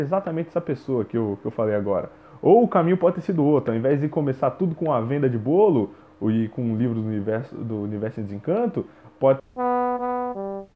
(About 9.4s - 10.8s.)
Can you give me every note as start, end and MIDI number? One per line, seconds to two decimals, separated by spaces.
9.57 9.99 59
9.99 10.33 59
10.35 10.59 55